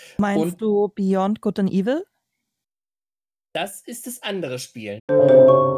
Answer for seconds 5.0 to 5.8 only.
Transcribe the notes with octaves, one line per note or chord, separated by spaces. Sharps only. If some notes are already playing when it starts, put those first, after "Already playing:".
D3 C5
C#3
C3 C5
C3
C#3 C#6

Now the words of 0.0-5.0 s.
Meinst Und- du Beyond Good and Evil? Das ist das andere Spiel.